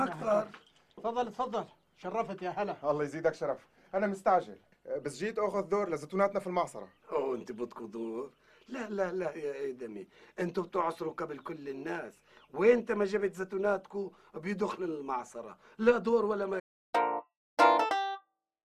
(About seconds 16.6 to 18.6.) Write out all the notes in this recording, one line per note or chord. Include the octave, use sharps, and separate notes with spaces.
D3 F3 A#3
E3 A#3 D4 F4
A4
G4